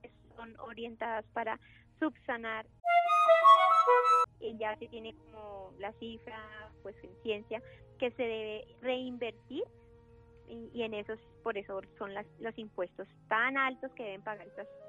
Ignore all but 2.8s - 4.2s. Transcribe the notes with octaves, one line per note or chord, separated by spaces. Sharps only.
F5
D#6
E5
C#6
F#5
E6
B4
E6